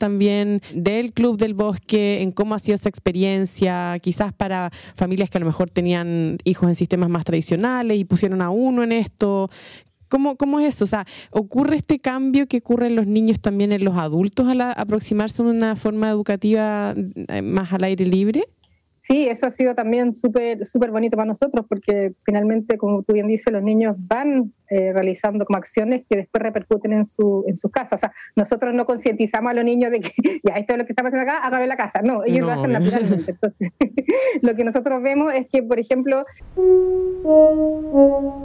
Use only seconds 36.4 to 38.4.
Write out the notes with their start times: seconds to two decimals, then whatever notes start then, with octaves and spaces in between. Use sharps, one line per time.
36.57 F#4
37.25 D#4
37.93 C#4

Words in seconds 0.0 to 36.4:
también, del Club del Bosque, en cómo ha sido esa experiencia, quizás para familias que a lo mejor tenían hijos en sistemas más tradicionales y pusieron a uno en esto. ¿Cómo, ¿Cómo es eso? O sea, ¿ocurre este cambio que ocurre en los niños también en los adultos al aproximarse a una forma educativa eh, más al aire libre? Sí, eso ha sido también súper súper bonito para nosotros porque finalmente, como tú bien dices, los niños van eh, realizando como acciones que después repercuten en su en sus casas. O sea, nosotros no concientizamos a los niños de que ya esto es lo que estamos haciendo acá, hágalo en la casa. No, ellos lo hacen naturalmente. Entonces, lo que nosotros vemos es que, por ejemplo,